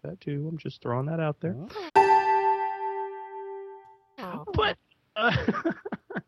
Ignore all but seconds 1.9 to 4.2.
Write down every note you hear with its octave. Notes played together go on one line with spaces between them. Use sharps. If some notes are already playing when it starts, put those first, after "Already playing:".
G4 A5